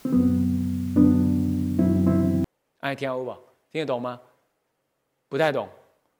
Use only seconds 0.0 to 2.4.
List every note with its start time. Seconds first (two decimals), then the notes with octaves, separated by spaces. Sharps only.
0.05 C4
0.13 F#2 F#3 B3
0.96 F#2 F#3 B3 D4
1.79 F#2 F#3 C4 E4
2.07 C4 E4